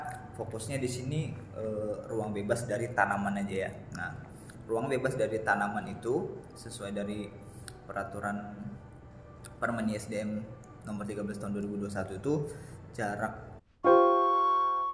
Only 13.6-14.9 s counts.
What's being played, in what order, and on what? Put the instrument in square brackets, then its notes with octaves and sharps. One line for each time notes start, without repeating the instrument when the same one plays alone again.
[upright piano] F4 G4 C5 [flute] C#6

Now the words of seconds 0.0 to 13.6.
fokusnya di sini eh, ruang bebas dari tanaman aja ya. Nah, ruang bebas dari tanaman itu sesuai dari peraturan Permen ISDM nomor 13 tahun 2021 itu jarak